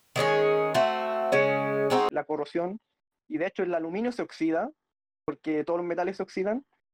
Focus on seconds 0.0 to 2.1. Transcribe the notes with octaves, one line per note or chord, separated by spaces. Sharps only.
D#3 G#3 C#4 G#4
A3 C4 F#4
C#3 G#3 C#4
G#3 C4 D#4 F#4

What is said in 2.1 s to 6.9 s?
corrosión y de hecho el aluminio se oxida porque todos los metales se oxidan,